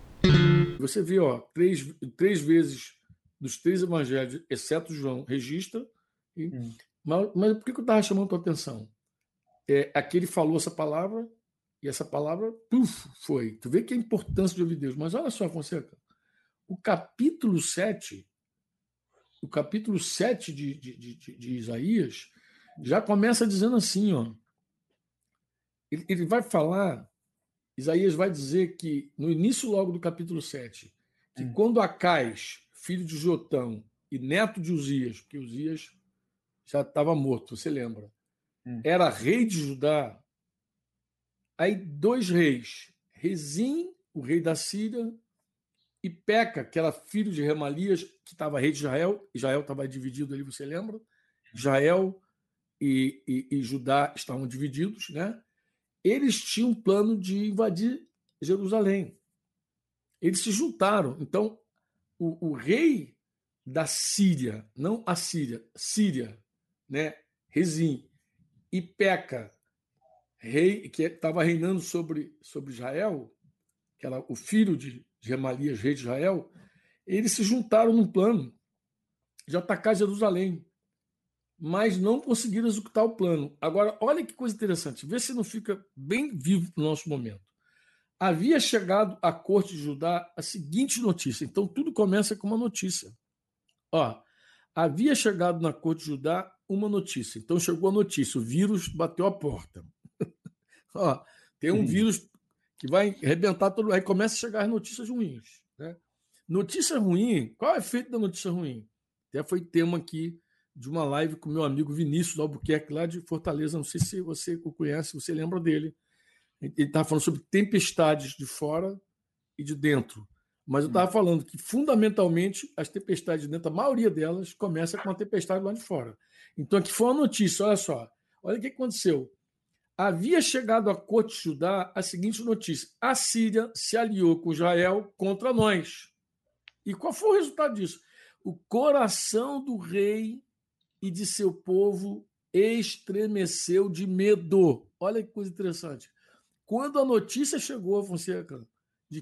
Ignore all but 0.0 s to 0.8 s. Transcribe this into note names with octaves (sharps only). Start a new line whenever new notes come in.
D3 F3 F#3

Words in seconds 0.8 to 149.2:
você vê, ó, três, três vezes dos três evangelhos, exceto João, registra. E, hum. mas, mas, por que eu estava chamando a tua atenção? É, aquele falou essa palavra, e essa palavra, puf, foi. Tu vê que a importância de ouvir Deus. Mas olha só, Fonseca, o capítulo 7, o capítulo 7 de, de, de, de Isaías, já começa dizendo assim, ó. Ele, ele vai falar Isaías vai dizer que, no início logo do capítulo 7, que hum. quando Acais, filho de Jotão e neto de Uzias, porque Uzias já estava morto, você lembra, hum. era rei de Judá, aí dois reis, Rezim, o rei da Síria, e Peca, que era filho de Remalias, que estava rei de Israel, Israel estava dividido ali, você lembra? Israel e, e, e Judá estavam divididos, né? Eles tinham um plano de invadir Jerusalém. Eles se juntaram. Então, o, o rei da Síria, não a Síria, Síria, né, Rezim, e Peca, rei que estava reinando sobre, sobre Israel, que era o filho de Gemalias, rei de Israel, eles se juntaram num plano de atacar Jerusalém mas não conseguiram executar o plano. Agora, olha que coisa interessante, vê se não fica bem vivo no nosso momento. havia chegado à corte de Judá a seguinte notícia. Então, tudo começa com uma notícia. Ó, havia chegado na corte de Judá uma notícia. Então, chegou a notícia: o vírus bateu a porta. Ó, tem um Sim. vírus que vai arrebentar todo. Aí começa a chegar as notícias ruins. Né? Notícia ruim, qual é o efeito da notícia ruim? Até foi tema aqui de uma live com meu amigo Vinícius Albuquerque, lá de Fortaleza. Não sei se você o conhece, você lembra dele. Ele estava falando sobre tempestades de fora e de dentro. Mas eu estava falando que, fundamentalmente, as tempestades de dentro, a maioria delas, começa com uma tempestade lá de fora. Então, aqui foi uma notícia, olha só. Olha o que aconteceu. Havia chegado à corte de Judá a seguinte notícia: a Síria se aliou com Israel contra nós. E qual foi o resultado disso? O coração do rei e de seu povo estremeceu de medo. Olha que coisa interessante. Quando a notícia chegou, Fonseca, de